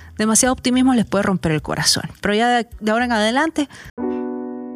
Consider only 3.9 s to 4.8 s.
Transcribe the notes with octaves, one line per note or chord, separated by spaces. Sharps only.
B3 D4 F#4